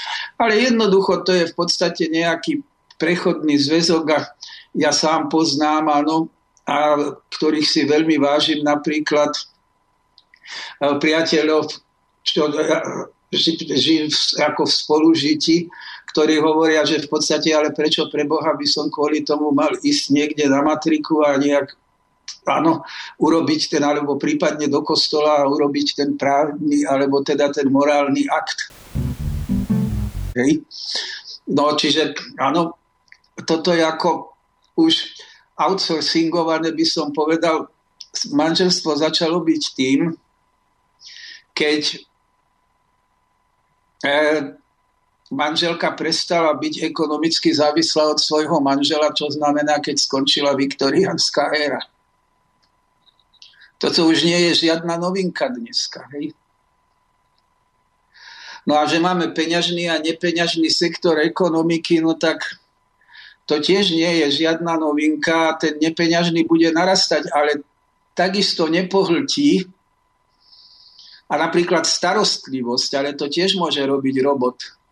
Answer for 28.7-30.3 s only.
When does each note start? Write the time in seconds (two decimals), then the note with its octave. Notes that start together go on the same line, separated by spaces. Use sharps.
28.95 C#2 F#2 B2
29.19 F1 D2
29.49 D1 A#1 G3 B3
29.70 C3 F3 G3 A3
29.88 B1 G#2
30.14 F#1